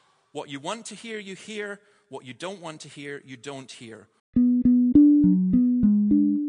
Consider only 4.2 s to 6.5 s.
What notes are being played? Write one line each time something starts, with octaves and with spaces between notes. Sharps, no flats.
B3
B3
D4
F#3
B3
G#3
D4